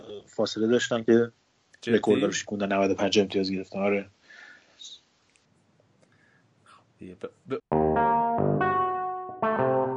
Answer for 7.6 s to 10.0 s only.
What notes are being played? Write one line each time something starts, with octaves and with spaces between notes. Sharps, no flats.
D#2
A#3
G1
F#4
A3
C3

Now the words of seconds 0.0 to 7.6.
فاصله داشتن که رکورد رو شکوندن 95 امتیاز گرفتن. آره. به